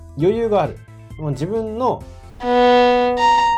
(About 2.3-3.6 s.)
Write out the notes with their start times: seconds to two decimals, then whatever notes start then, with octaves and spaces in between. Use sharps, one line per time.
2.44 B3
3.18 A#5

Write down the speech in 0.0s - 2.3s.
余裕がある。もう自分の